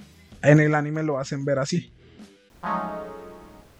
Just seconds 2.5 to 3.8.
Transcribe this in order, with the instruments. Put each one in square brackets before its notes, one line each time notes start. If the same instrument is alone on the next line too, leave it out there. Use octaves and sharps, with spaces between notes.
[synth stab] F3 F#3 G#3 A3 C#4 D#4